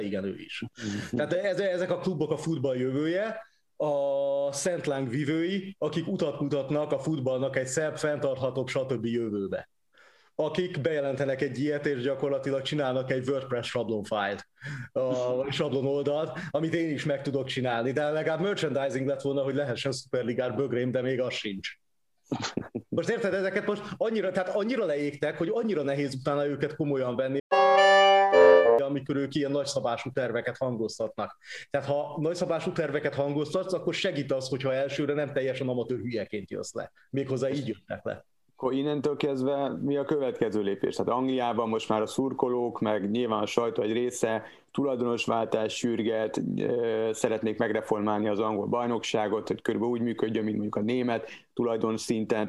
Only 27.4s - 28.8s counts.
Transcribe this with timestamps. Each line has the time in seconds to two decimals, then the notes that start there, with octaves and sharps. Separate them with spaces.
27.52 G3 C#5
27.77 D5
28.32 F2 D5
28.65 A#2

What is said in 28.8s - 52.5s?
amikor ők ilyen nagyszabású terveket hangoztatnak. Tehát ha nagyszabású terveket hangoztatsz, akkor segít az, hogyha elsőre nem teljesen amatőr hülyeként jössz le. Méghozzá így jöttek le akkor innentől kezdve mi a következő lépés? Tehát Angliában most már a szurkolók, meg nyilván a sajtó egy része tulajdonosváltás sürget, szeretnék megreformálni az angol bajnokságot, hogy körülbelül úgy működjön, mint mondjuk a német tulajdon szinten,